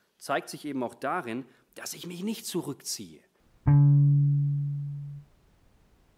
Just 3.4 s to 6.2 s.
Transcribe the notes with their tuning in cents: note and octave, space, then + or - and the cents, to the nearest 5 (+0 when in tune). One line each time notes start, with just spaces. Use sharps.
D3 -45